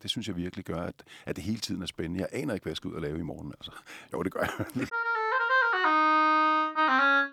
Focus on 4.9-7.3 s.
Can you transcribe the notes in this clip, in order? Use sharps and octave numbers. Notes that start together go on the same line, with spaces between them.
A#4
A#4
A4
C5
A#4
C5
A#4
F#4
D#4
D#4
C4
C#4